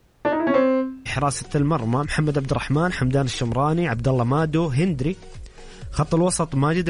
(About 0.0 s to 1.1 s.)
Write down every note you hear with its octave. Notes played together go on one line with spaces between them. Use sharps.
D4
D#4
E4
C#4
C4